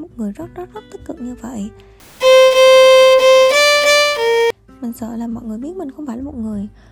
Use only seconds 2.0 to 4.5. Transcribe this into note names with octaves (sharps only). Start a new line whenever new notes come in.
C5
C5
C5
D5
D5
A#4